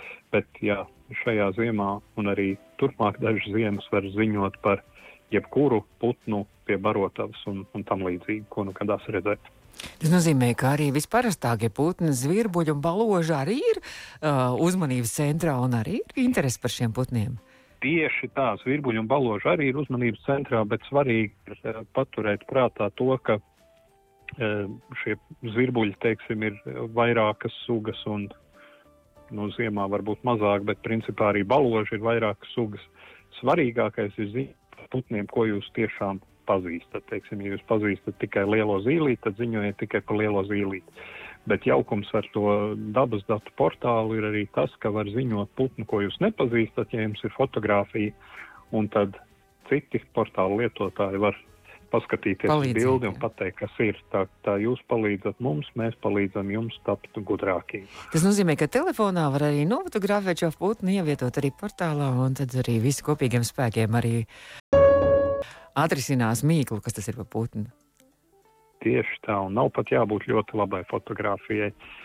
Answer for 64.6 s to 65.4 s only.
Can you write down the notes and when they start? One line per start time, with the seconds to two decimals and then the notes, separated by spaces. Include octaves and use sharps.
64.73 C#5
65.02 C#5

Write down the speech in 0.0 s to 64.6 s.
Bet, jā, šajā ziemā un arī turpmāk dažas ziemas var ziņot par jebkuru putnu pie barotavas un, un tam līdzīgi, ko nu kādās redzēt. Tas nozīmē, ka arī visparastākie putni, zvirbuļi un baloži arī ir uh, uzmanības centrā un arī ir interesi par šiem putniem tieši tās virbuļu un baloži arī ir uzmanības centrā, bet svarīgi ir uh, paturēt prātā to, ka uh, šie zvirbuļi, teiksim, ir vairākas sugas un no nu, ziemā varbūt mazāk, bet principā arī baloži ir vairākas sugas. Svarīgākais ir ziņot par putniem, ko jūs tiešām pazīstat. Teiksim, ja jūs pazīstat tikai lielo zīlīti, tad ziņojiet tikai par lielo zīlīti. Bet jaukums ar to dabas datu portālu ir arī tas, ka var ziņot putnu, ko jūs nepazīstat, ja jums ir fotografija, un tad citi portālu lietotāji var paskatīties uz bildi un pateikt, kas ir. Tā, tā jūs palīdzat mums, mēs palīdzam jums tapt gudrākiem. Tas nozīmē, ka telefonā var arī nofotografēt šo putnu, ievietot arī portālā, un tad arī visi kopīgiem spēkiem arī